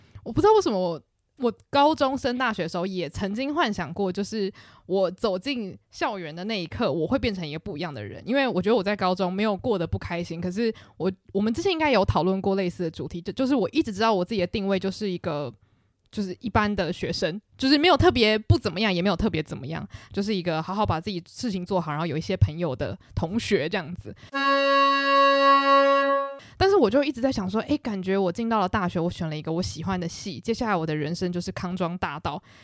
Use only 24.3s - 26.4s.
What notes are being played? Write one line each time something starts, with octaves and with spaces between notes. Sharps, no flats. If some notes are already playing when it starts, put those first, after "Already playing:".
C#4 C#5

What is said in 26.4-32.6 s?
但是我就一直在想说，诶，感觉我进到了大学，我选了一个我喜欢的系，接下来我的人生就是康庄大道。